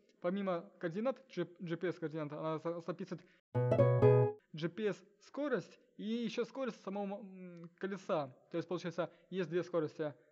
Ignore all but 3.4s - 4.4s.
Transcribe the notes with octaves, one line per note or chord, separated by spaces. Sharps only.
B2
E5
B2 C#5
B2 G#4